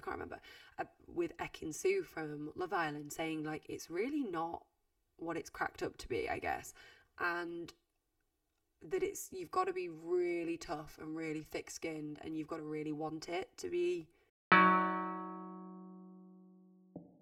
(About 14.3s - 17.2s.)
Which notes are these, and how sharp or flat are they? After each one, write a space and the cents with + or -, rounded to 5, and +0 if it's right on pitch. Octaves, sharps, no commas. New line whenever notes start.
F#3 +0 E4 -40 D5 +10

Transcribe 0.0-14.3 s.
I can't remember. Uh, with Ekin-Su from Love Island saying, like, it's really not what it's cracked up to be, I guess. And that it's, you've got to be really tough and really thick skinned and you've got to really want it to be